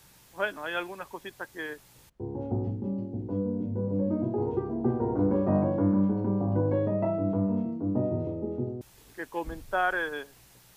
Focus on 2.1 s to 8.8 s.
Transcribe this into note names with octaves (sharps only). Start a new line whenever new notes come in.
C#2
A#2 C#4
B1
B1
G3 C#4
A#2
B1
G2 B4
A#3
G#1
G3 B4
G2 B4
C#5
A#3 D#4
B2 E4
G#4
C#2
A#4
C#2 G4
A#3 E4
B2 G4
C#2 A#4
G2 B4
G3 C#5
G1 D#5
E3 C#5
G2
G3
G#2
G3
G#1
D#3 B4
G#2 C#5
G3 D#5
E3 E5
G2
G2
A#3
E3
G2
B2 D#5
E2
E2
G#3
B2